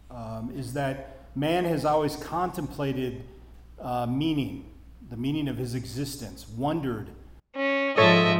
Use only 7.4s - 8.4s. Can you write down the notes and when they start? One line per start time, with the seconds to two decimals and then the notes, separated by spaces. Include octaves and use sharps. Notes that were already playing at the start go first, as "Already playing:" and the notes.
7.55 C#4
7.97 G#2 F3 A4 C#5 D#5 E5 A6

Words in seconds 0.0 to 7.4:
um, is that man has always contemplated uh, meaning, the meaning of his existence, wondered